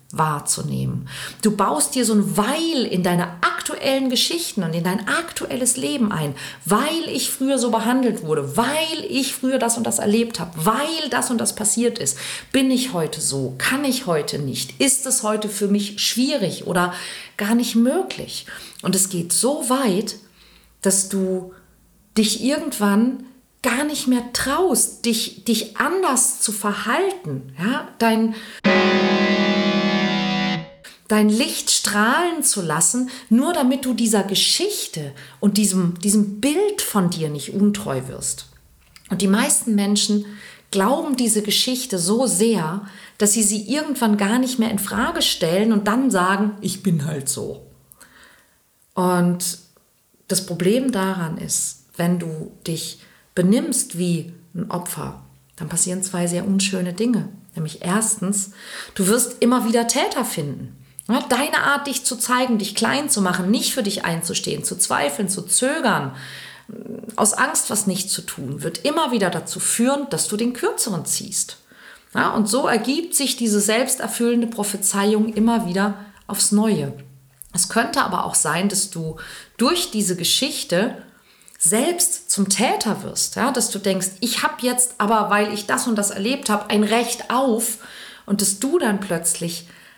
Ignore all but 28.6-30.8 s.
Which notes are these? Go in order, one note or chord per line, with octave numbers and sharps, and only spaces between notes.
E3 G3 G#3 B3 F#4 C#5 B6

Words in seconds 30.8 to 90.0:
dein Licht strahlen zu lassen, nur damit du dieser Geschichte und diesem, diesem Bild von dir nicht untreu wirst. Und die meisten Menschen glauben diese Geschichte so sehr, dass sie sie irgendwann gar nicht mehr in Frage stellen und dann sagen, ich bin halt so. Und das Problem daran ist, wenn du dich benimmst wie ein Opfer, dann passieren zwei sehr unschöne Dinge. Nämlich erstens, du wirst immer wieder Täter finden. Deine Art, dich zu zeigen, dich klein zu machen, nicht für dich einzustehen, zu zweifeln, zu zögern, aus Angst was nicht zu tun, wird immer wieder dazu führen, dass du den Kürzeren ziehst. Und so ergibt sich diese selbsterfüllende Prophezeiung immer wieder aufs Neue. Es könnte aber auch sein, dass du durch diese Geschichte selbst zum Täter wirst, ja, dass du denkst, ich habe jetzt aber, weil ich das und das erlebt habe, ein Recht auf und dass du dann plötzlich